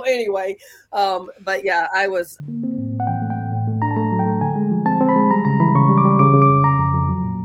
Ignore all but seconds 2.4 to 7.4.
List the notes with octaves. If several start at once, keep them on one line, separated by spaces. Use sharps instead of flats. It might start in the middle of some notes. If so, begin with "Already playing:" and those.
Already playing: D3
A#3
C4
A2
A2
F#5
E3 G5
A3
G5
A2
A2
A3
D4 A#5
A5
A3 A#5
F#3
G5
A3
D3 G#5
G#3
F3
C4 A5
C4
B5
G#3
G3 A#5
C#3 A#5
E3 B5
C#3 C#6
G3
D6
G3
C#3 D6
C#3
D6
F2
C#3 A#5
F2
F2
F#3
A#2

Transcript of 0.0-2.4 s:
anyway, um, but yeah, I was